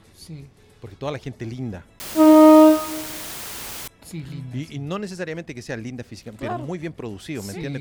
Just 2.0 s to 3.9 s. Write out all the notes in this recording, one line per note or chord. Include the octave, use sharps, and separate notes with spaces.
D#4